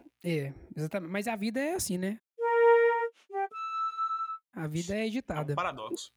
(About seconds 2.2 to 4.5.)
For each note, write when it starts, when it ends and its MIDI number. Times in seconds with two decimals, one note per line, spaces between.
2.39 3.03 70
3.30 3.44 67
3.52 4.32 88